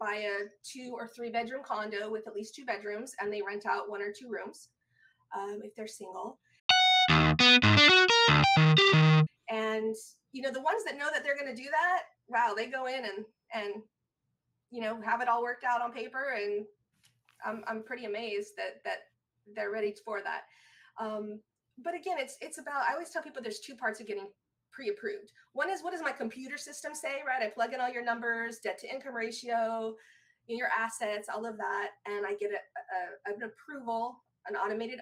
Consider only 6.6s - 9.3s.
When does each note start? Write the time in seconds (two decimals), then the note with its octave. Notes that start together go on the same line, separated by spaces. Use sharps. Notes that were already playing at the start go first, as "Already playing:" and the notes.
6.70 F#5
7.09 D#2
7.40 B3
7.63 G#2
7.77 D4
7.89 F#4
8.10 A#4
8.28 D2
8.44 G5
8.57 D#3
8.78 G4
8.93 D#3